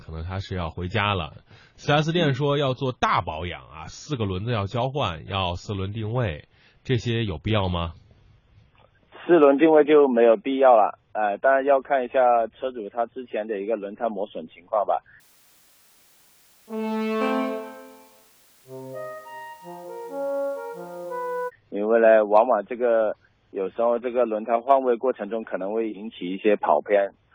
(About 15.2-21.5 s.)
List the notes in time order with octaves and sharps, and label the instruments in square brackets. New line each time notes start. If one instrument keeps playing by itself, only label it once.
[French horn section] A3
[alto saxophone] C4
[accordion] C3
D#5
A#5
F3
A#4
C#4
A#4
F3
B4